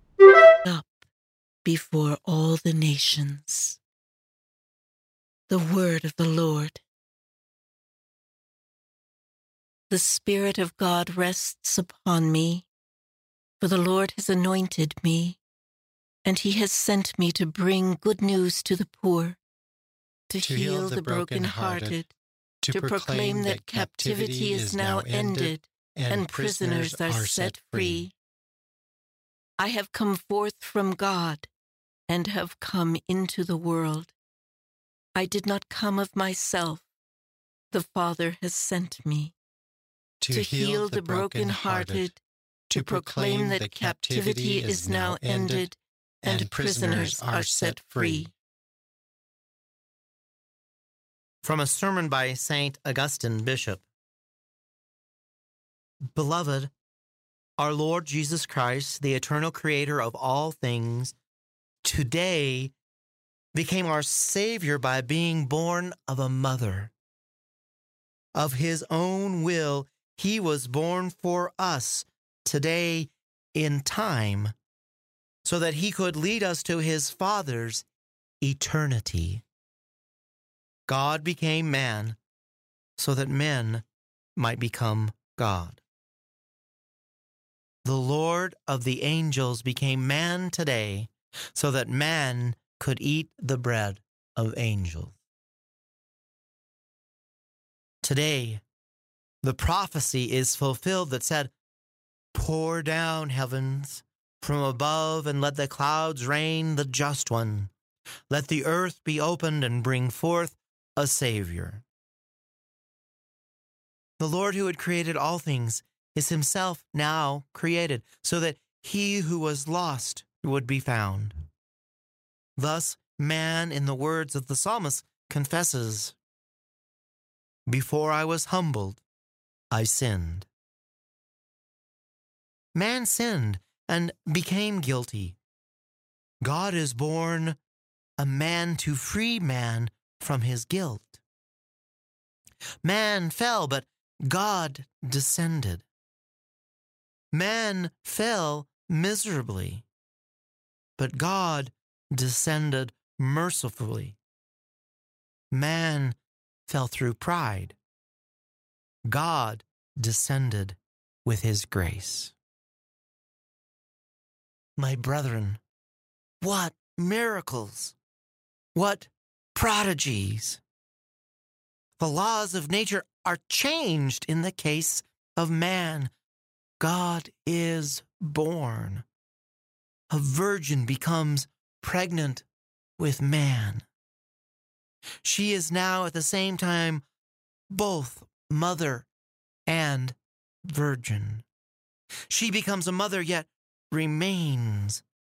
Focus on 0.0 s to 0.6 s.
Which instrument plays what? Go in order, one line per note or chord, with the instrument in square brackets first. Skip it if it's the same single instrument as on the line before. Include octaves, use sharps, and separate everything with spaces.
[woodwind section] G4
C5
E5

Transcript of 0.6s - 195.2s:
up before all the nations. The word of the Lord. The Spirit of God rests upon me, for the Lord has anointed me, and he has sent me to bring good news to the poor, to, To heal, heal the the brokenhearted, to to proclaim that captivity is now ended and prisoners are set free. I have come forth from God and have come into the world. I did not come of myself. The Father has sent me to heal the brokenhearted, to proclaim that captivity is now ended and prisoners are set free. From a sermon by St. Augustine, Bishop. Beloved, our Lord Jesus Christ, the eternal creator of all things, today became our Savior by being born of a mother. Of his own will, he was born for us today in time, so that he could lead us to his Father's eternity. God became man so that men might become God. The Lord of the angels became man today so that man could eat the bread of angels. Today, the prophecy is fulfilled that said, Pour down heavens from above and let the clouds rain the just one. Let the earth be opened and bring forth a Savior. The Lord who had created all things is himself now created, so that he who was lost would be found. Thus, man, in the words of the psalmist, confesses Before I was humbled, I sinned. Man sinned and became guilty. God is born a man to free man from his guilt. Man fell, but God descended. Man fell miserably, but God descended mercifully. Man fell through pride. God descended with his grace. My brethren, what miracles! What prodigies! The laws of nature are changed in the case of man. God is born. A virgin becomes pregnant with man. She is now at the same time both mother and virgin. She becomes a mother, yet remains